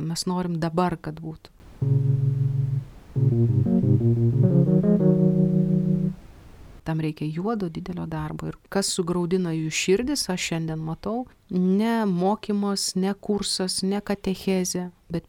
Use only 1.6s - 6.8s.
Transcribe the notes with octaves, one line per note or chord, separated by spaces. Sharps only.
A#2 C#3
A#2 C#3
A#2
G#2 C3
F#3 A#3
G#2 C3
A#2
A#2
A#2 C#3
F#3
C#3 F3
D#3 F#3
F3 G#3
D#3 F#3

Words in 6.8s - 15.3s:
Tam reikia juodo didelio darbo. Ir kas sugraudina jų širdis, aš šiandien matau, ne mokymas, ne kursas, ne katechezė, bet